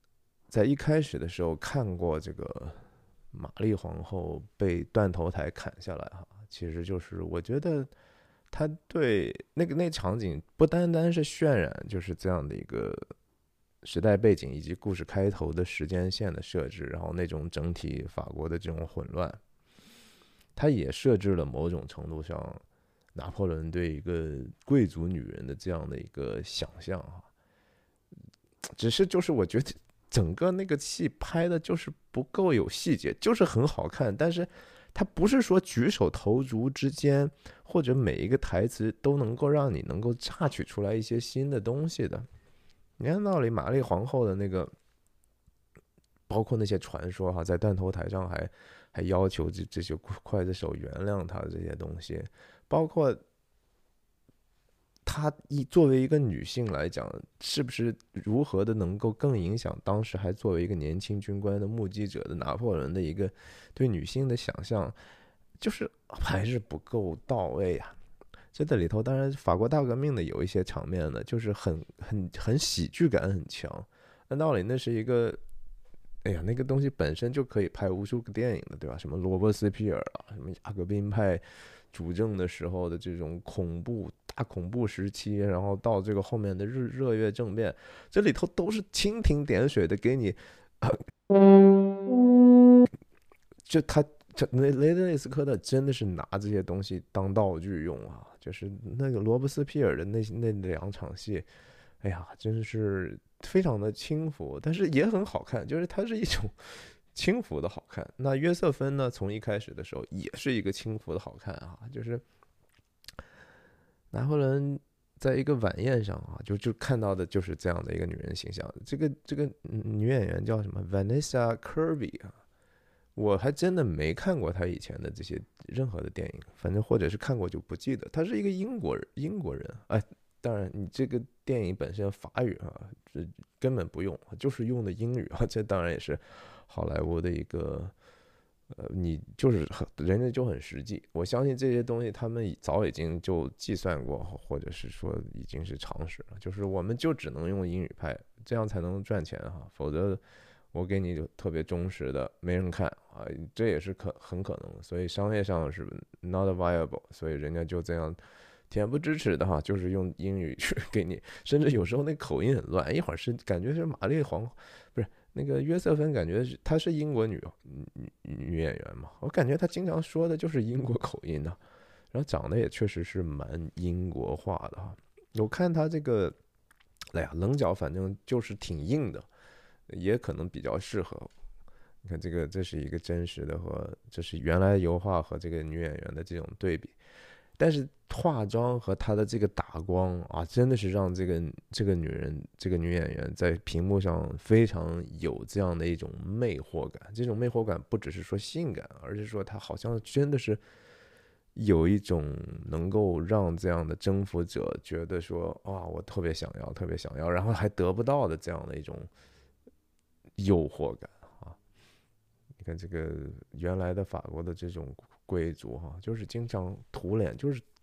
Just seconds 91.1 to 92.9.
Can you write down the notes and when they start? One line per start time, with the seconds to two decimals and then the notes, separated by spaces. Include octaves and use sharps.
91.30 G3
92.09 B3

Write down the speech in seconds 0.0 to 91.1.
在一开始的时候看过这个玛丽皇后被断头台砍下来哈，其实就是我觉得他对那个那场景不单单是渲染，就是这样的一个时代背景以及故事开头的时间线的设置，然后那种整体法国的这种混乱。他也设置了某种程度上，拿破仑对一个贵族女人的这样的一个想象哈，只是就是我觉得整个那个戏拍的就是不够有细节，就是很好看，但是他不是说举手投足之间或者每一个台词都能够让你能够榨取出来一些新的东西的。你看那里玛丽皇后的那个，包括那些传说哈，在断头台上还。还要求这这些刽子手原谅他这些东西，包括他一作为一个女性来讲，是不是如何的能够更影响当时还作为一个年轻军官的目击者的拿破仑的一个对女性的想象，就是还是不够到位啊！这在里头，当然法国大革命的有一些场面呢，就是很很很喜剧感很强，按道理那是一个。哎呀，那个东西本身就可以拍无数个电影的，对吧？什么罗伯斯皮尔啊，什么雅各宾派主政的时候的这种恐怖大恐怖时期，然后到这个后面的日热月政变，这里头都是蜻蜓点水的给你。